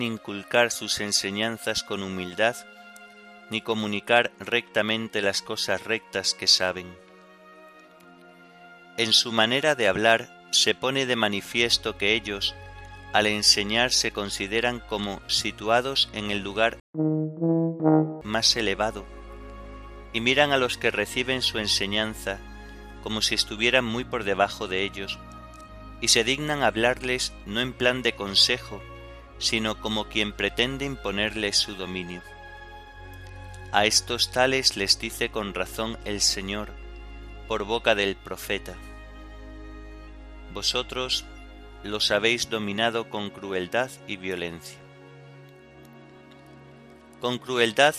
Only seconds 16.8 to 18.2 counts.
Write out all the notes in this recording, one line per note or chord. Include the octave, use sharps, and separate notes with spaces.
D#3
E3
D#3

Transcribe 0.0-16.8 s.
inculcar sus enseñanzas con humildad ni comunicar rectamente las cosas rectas que saben. En su manera de hablar se pone de manifiesto que ellos, al enseñar, se consideran como situados en el lugar